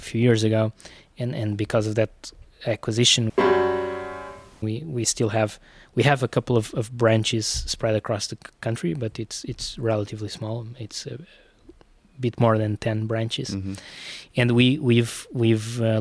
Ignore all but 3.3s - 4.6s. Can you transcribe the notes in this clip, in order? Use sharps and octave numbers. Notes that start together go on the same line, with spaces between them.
F#2 F#3 G3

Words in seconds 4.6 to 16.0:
we we still have we have a couple of, of branches spread across the country but it's it's relatively small it's a bit more than 10 branches Mhm. and we we've we've uh,